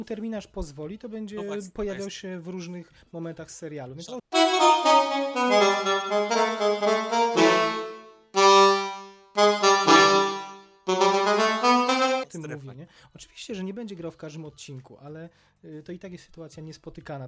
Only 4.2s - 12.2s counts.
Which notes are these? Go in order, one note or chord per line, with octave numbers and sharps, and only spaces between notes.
E4 F#4
F#4
D#4 F4
C#4 D#4
C#4
B3
G#3
G3
G3
G#3
A#3
A3
G#3
G#3
A3
A#3
E3 F#3 A3
G3
G#3
G3
D3 E3 G3
F#3
G3
G3
G#3
A3
B3
C4
C4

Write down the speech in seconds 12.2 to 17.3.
tym strefa. mówię, nie? Oczywiście, że nie będzie grał w każdym odcinku, ale y, to i tak jest sytuacja niespotykana.